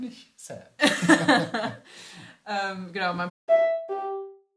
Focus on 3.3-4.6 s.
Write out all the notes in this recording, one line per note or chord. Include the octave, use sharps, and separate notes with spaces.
E5
G4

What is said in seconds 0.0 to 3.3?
ich sad. ähm, genau, in meinem